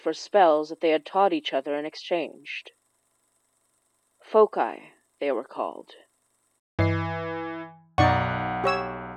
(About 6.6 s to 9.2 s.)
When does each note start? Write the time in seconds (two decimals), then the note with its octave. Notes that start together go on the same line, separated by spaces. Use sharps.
6.79 G2 E3 D#5 C7
7.98 B1 F#2 B2 D#4 D5 F#5 C#6
8.64 G4 C#5 E6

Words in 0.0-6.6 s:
for spells that they had taught each other and exchanged. Foci, they were called,